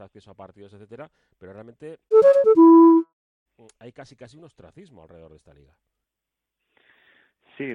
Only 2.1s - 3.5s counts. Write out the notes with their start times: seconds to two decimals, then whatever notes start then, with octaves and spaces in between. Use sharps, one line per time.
2.12 A4
2.23 C#5
2.34 C#5
2.45 A4
2.56 E4